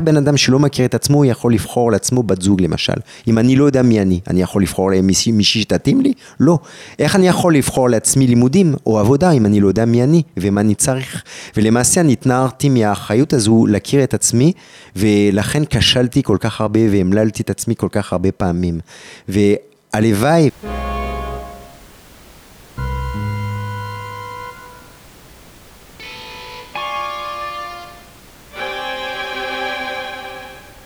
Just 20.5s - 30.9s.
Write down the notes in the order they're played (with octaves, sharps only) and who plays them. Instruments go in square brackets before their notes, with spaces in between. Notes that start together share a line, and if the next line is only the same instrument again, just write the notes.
[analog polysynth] B1 C3 G#3 [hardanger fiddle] F4 C#5
[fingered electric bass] C2 [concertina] B4 C6 F6
[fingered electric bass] G#2
[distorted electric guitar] A4 B4
[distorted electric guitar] F4 [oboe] D5 [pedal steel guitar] G#5 C#6
[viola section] C4 G4 C#5 D5 G5 G#5